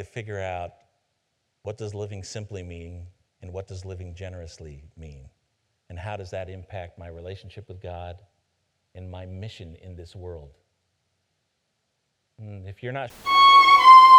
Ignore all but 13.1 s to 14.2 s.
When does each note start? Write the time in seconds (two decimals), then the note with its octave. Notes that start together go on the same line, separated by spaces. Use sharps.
13.28 C#6
13.80 C6